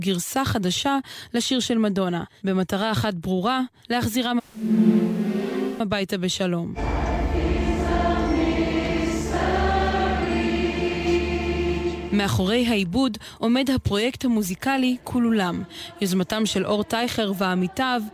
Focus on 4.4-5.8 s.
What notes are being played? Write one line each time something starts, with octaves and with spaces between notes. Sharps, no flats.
F3 F#3 G#3 A3
G#3 A#3 C4 F#4 G4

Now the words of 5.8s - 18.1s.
הביתה בשלום. מאחורי העיבוד עומד הפרויקט המוזיקלי כולולם. יוזמתם של אור טייכר ועמיתיו